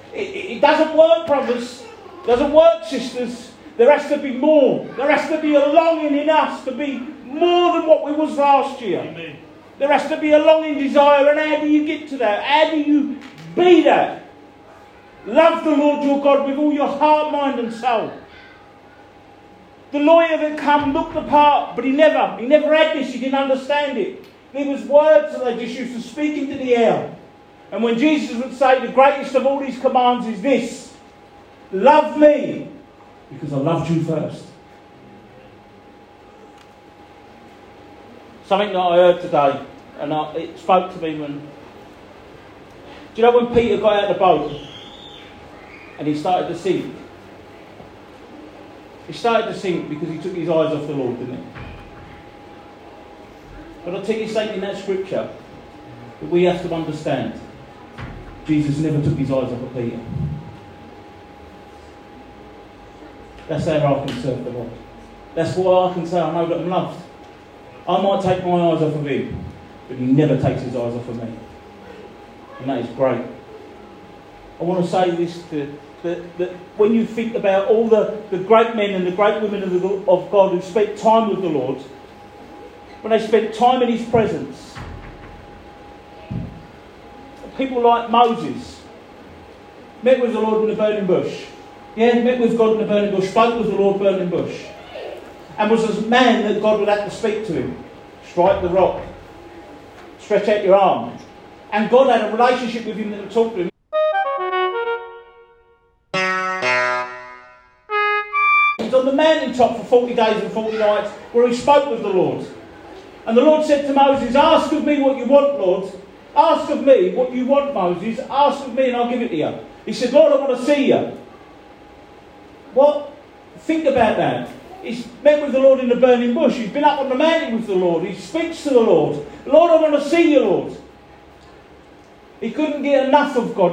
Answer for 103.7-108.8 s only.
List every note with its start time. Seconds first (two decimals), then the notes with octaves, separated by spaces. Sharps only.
103.94 D#5
104.13 G5
104.25 C#5
104.39 F#4
104.51 F#4
104.73 A#4
104.85 A#4
106.14 F#3
106.62 B2
107.91 G#4
108.34 D6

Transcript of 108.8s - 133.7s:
He was on the mountaintop for 40 days and 40 nights where he spoke with the Lord. And the Lord said to Moses, Ask of me what you want, Lord. Ask of me what you want, Moses. Ask of me and I'll give it to you. He said, Lord, I want to see you. What? Think about that. He's met with the Lord in the burning bush. He's been up on the mountain with the Lord. He speaks to the Lord. Lord, I want to see you, Lord. He couldn't get enough of God.